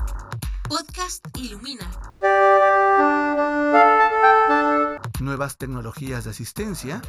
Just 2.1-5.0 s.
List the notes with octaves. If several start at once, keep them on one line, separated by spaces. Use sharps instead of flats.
G4 D5
G4
D4
D4
A4 F5
A5
A4
G5
D4 A5